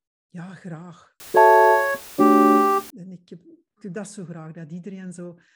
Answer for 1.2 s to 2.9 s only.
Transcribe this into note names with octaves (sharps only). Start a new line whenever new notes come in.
F#4 A4 C#5 E5 A5
A3 D4 F#4 G4 C#5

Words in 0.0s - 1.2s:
ja, graag.